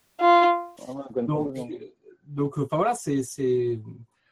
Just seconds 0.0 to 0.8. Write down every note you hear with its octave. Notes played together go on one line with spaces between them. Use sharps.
F4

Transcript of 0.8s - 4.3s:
Ah ouais, Donc, Pool, euh, donc, enfin voilà, c'est, c'est